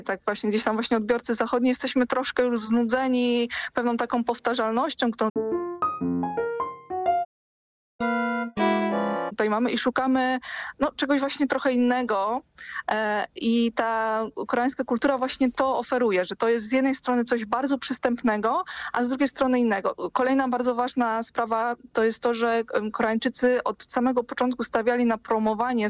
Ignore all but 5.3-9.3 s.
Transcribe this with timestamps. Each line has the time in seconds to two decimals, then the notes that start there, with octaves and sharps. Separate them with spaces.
5.36 A3
5.52 F4
5.82 D#6
6.01 F2
6.23 G#5
6.37 A#4
6.60 C6
6.90 F#4
7.06 F5
8.00 A#3 B4 F5
8.57 G#3 A#3 E4 F#4 D6
8.91 F3 C#4 B4 D5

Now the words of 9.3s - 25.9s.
tutaj mamy i szukamy no, czegoś właśnie trochę innego. I ta koreańska kultura właśnie to oferuje, że to jest z jednej strony coś bardzo przystępnego, a z drugiej strony innego. Kolejna bardzo ważna sprawa to jest to, że Koreańczycy od samego początku stawiali na promowanie